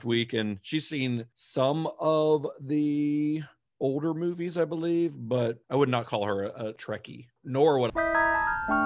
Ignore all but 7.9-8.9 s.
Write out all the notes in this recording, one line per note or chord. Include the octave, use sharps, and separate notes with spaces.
E4 D#5 E5 D#6 G6 B6
A#5 B5 D#6 E6 G#6
A5
F6 G6
A3 D4 G5 C#6 F6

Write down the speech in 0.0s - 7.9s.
week. And she's seen some of the older movies, I believe, but I would not call her a, a Trekkie, nor would